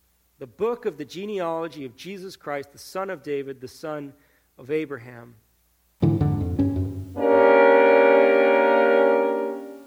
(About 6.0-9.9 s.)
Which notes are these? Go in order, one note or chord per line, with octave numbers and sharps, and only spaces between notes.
G#2 D3 E3
F2 G#2 D3
F2
G2 C#4
F#2
A#3 C#4 D4 G4 A#4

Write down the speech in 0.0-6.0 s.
The book of the genealogy of Jesus Christ, the son of David, the son of Abraham.